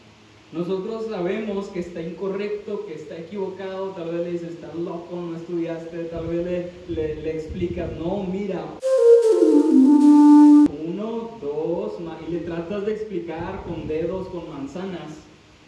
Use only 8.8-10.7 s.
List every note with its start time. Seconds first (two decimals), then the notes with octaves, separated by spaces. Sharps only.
8.83 C5
8.98 A#4
9.22 A4
9.32 F4
9.42 D#4
9.52 D4
9.60 D#4
9.71 C4
9.86 D4
10.00 D4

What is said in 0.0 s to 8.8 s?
Nosotros sabemos que está incorrecto, que está equivocado, tal vez le dices, estás loco, no estudiaste, tal vez le, le, explicas, no, mira,